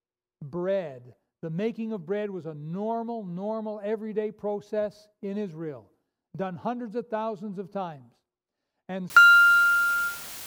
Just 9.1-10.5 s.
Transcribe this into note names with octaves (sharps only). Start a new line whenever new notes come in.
F6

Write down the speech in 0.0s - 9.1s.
bread. The making of bread was a normal, normal, everyday process in Israel, done hundreds of thousands of times. And